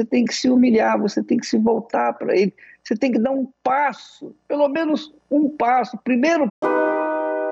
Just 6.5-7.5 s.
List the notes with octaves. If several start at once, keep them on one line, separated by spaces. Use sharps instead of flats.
D#4 G4 B4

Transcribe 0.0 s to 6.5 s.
tem que se humilhar, você tem que se voltar para ele, você tem que dar um passo, pelo menos um passo, primeiro